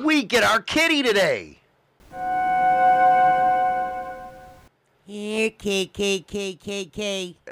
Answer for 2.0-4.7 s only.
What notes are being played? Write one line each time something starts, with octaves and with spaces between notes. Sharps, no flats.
C5 F#5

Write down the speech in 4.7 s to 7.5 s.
K K K K K.